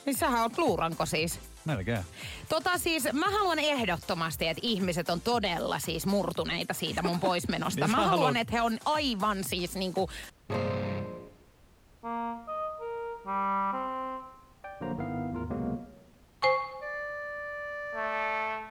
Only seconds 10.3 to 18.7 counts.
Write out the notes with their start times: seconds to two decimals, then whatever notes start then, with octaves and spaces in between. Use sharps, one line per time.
10.50 C2 G2 A#2 F3 G#3 D4 G#4 C5
12.04 A#3
12.48 D#5
12.80 A#4
13.26 G3
13.73 C4
14.64 D5 G5
14.80 A#1 D3 F#3 A#3 C5 A#5
14.98 G#1 D#3 B3 E4 F5
15.32 E2 A2 F4 A#4
15.50 C#2 C3 F#3 G#3 A#3 B3
16.42 C5 G#5 C#6
16.82 D5
17.95 A3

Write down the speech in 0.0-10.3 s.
Niin sähän oot luuranko siis. Melkein. Tota siis, mä haluan ehdottomasti, että ihmiset on todella siis murtuneita siitä mun poismenosta. Niin mä haluan, haluat- että he on aivan siis niinku